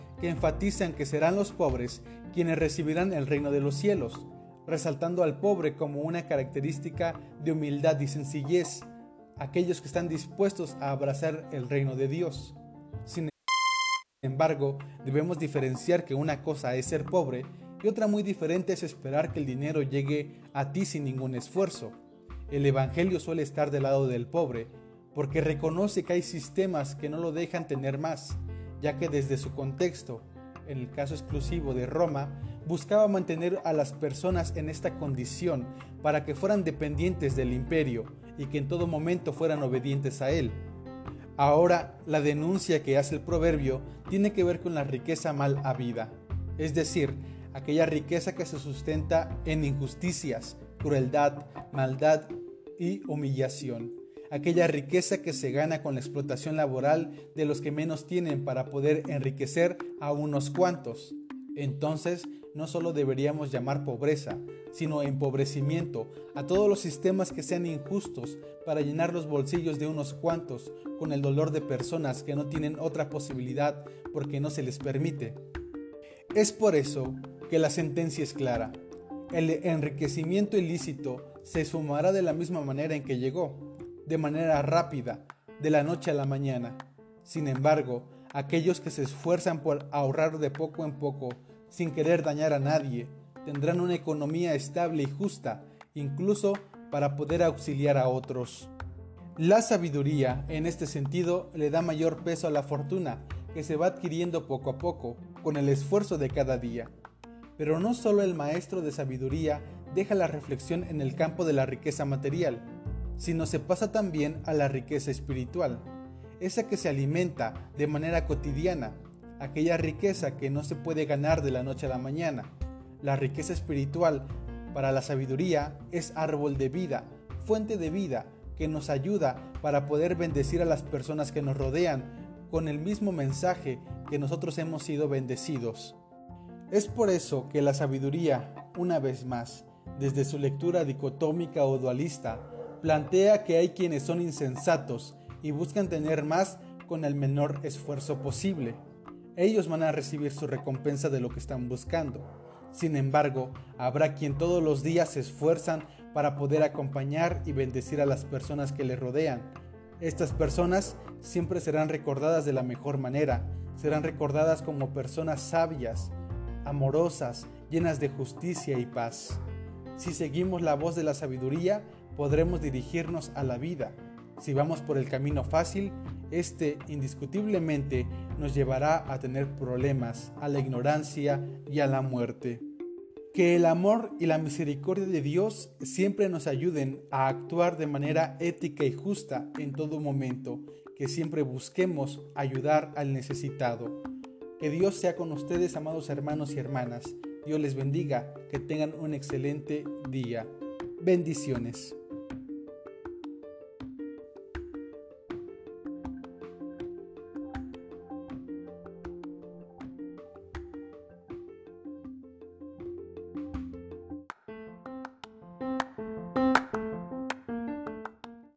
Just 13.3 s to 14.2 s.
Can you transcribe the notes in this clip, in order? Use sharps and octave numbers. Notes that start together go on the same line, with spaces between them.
C6